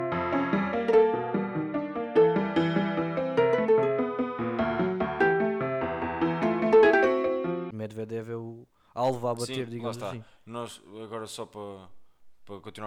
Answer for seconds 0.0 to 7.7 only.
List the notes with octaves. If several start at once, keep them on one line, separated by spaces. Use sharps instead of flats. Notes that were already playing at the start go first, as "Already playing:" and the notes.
Already playing: C3 F4
F2
C#4
G3
A#3
A#4
A#3 A4
B2
G3
D#3
D4
A#3
E3 A4
G3
E3
G3
E3
C4
C3 A#4
B4
A3
A4
C3
G#4
B3
B3
A#2
D2
F#3
D2
E3 G4
A3
C3
E2
E2
E3
A3 F4
A3
A4
E4 G#4
G4
C4 F#4
C4
F3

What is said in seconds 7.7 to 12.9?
Medvedev é o alvo a bater, Sim, digamos assim. Nós, agora só para, para continuar